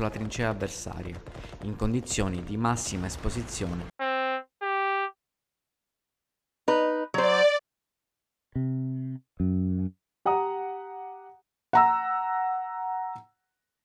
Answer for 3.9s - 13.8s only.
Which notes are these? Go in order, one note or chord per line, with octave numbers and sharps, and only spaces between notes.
C4
G4
D#4 B4
F#3 C5 D5
C3
F#2
G4 F#5 A#5 D#6
F#5 A#5 E6